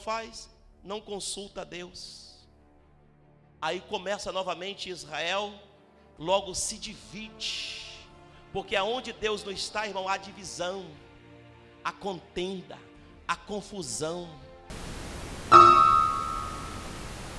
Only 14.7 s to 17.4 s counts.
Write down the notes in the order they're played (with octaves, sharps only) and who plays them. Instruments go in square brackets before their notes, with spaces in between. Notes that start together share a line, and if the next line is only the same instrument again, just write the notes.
[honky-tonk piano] C#6 D#6 E6